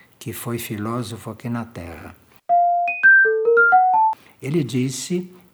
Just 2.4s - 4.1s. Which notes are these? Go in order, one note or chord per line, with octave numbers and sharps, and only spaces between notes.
F5
D#7
G6
A4
A#4
F6
F#5
A5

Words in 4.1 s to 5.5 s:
Ele disse,